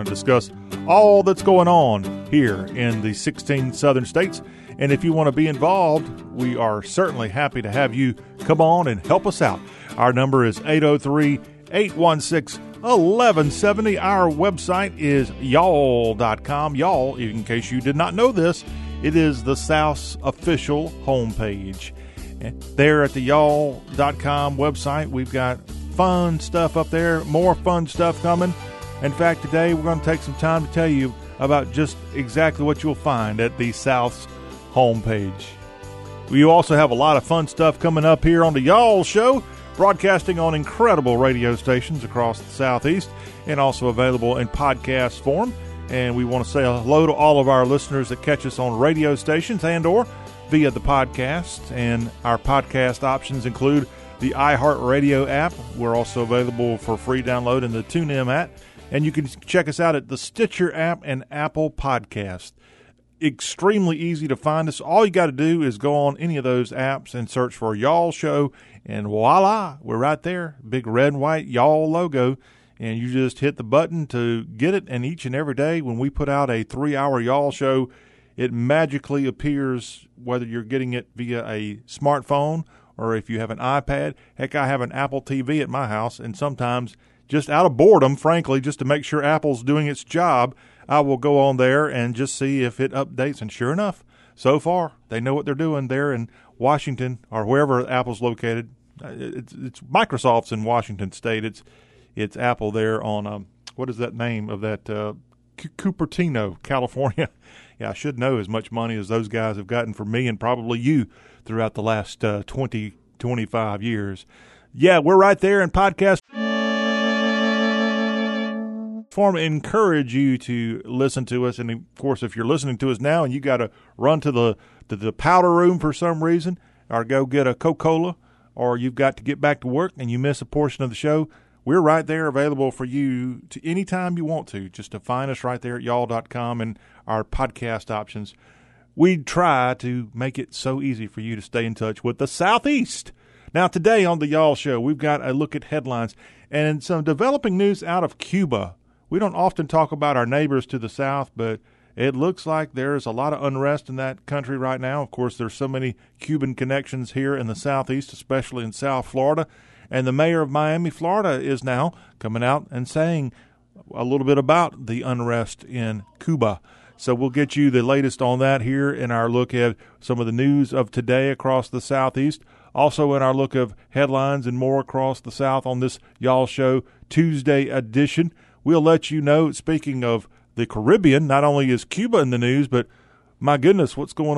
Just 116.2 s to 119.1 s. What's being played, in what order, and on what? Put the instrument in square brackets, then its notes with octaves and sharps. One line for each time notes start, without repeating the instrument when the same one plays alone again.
[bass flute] A3 [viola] C#4 D5